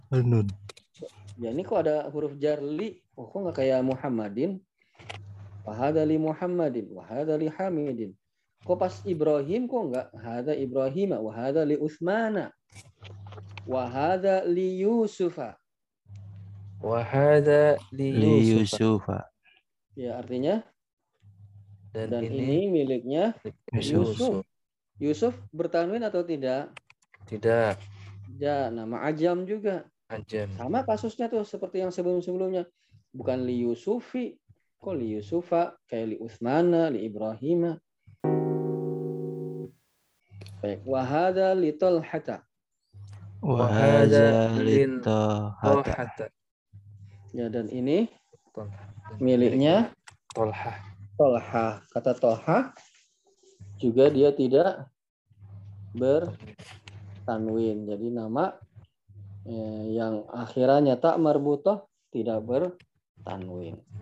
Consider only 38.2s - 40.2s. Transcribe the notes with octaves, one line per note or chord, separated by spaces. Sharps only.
D#3 C4 F#4 G4 A#4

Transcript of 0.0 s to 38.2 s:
Nun. Ya ini kok ada huruf jar li? Oh kok nggak kayak Muhammadin? Wahada li Muhammadin, wahada li Hamidin. Kok pas Ibrahim kok nggak? Hada Ibrahim, wahada li Utsmana. Wahada li Yusufa. Wahada li Li Yusuf. Yusufa. Ya artinya Dan, dan ini, ini miliknya Yusuf. Yusuf. Yusuf bertanwin atau tidak? Tidak. Ya, nama ajam juga. Ajam. Sama kasusnya tuh seperti yang sebelum-sebelumnya. Bukan li Yusufi, kok li Yusufa, kayak li Utsmana, li Ibrahima.